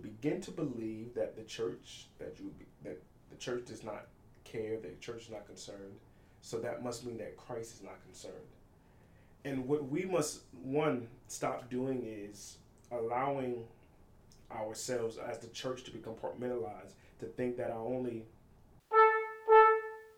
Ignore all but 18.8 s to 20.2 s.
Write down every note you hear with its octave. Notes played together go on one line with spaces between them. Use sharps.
A4
A4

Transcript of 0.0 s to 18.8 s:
begin to believe that the church that you that the church does not care, that the church is not concerned so that must mean that Christ is not concerned. And what we must, one, stop doing is allowing ourselves as the church to be compartmentalized, to think that our only